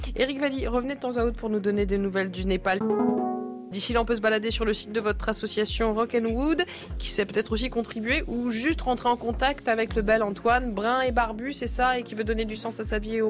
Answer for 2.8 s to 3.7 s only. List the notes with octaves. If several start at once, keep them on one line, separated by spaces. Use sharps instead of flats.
A3
G#4
B3
G#3
F#4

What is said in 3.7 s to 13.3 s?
D'ici là, on peut se balader sur le site de votre association Rock and Wood, qui sait peut-être aussi contribuer ou juste rentrer en contact avec le bel Antoine, brun et barbu, c'est ça, et qui veut donner du sens à sa vie et au